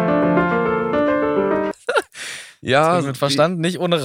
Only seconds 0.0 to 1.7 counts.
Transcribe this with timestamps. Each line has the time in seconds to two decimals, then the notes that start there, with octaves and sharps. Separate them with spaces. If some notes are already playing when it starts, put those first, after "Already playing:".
Already playing: F3 A3
0.08 D4
0.22 F3
0.37 F4
0.51 A#3
0.66 A4
0.79 A#3
0.93 D4
1.08 C5
1.22 A4
1.36 G3
1.51 D#4